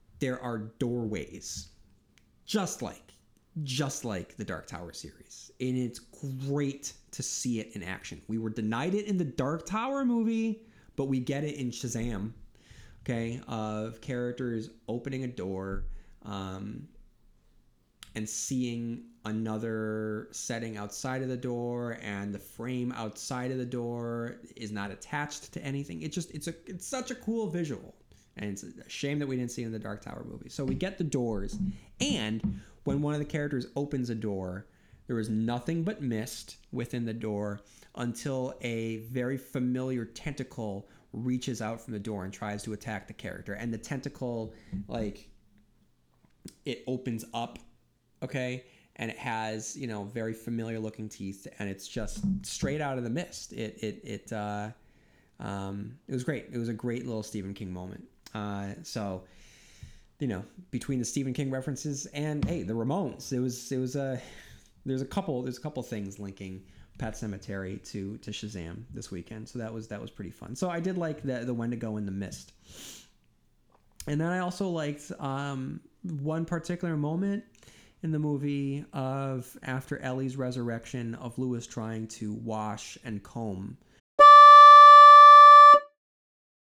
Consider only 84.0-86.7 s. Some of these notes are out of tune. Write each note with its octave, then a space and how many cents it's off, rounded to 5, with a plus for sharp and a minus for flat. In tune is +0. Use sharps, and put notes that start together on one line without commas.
D5 -10